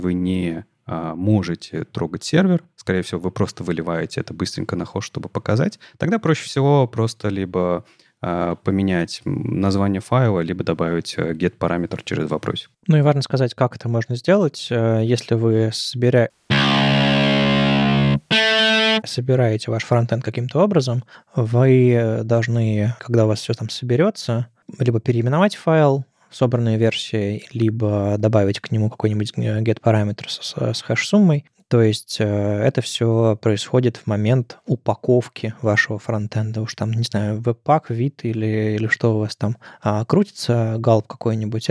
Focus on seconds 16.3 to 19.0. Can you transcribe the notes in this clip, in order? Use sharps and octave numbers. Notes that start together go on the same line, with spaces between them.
C#2
A3